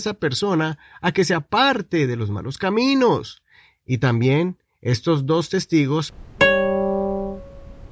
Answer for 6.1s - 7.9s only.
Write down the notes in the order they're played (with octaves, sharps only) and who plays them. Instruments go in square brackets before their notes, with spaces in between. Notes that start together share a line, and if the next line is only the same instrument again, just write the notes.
[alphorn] G3 [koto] C#5